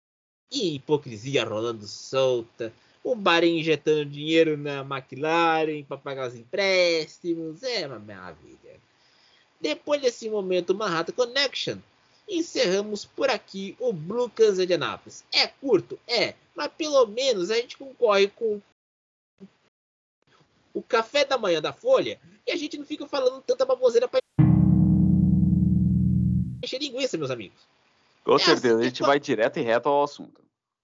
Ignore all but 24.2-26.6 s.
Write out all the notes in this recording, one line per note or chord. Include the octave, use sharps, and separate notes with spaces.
E1 B1 D#3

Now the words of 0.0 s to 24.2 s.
e hipocrisia rolando solta o Bahrein injetando dinheiro na McLaren para pagar os empréstimos. É uma maravilha. Depois desse momento Manhattan Connection, encerramos por aqui o Blue Kansas de Anápolis. É curto? É, mas pelo menos a gente concorre com o café da manhã da Folha e a gente não fica falando tanta baboseira para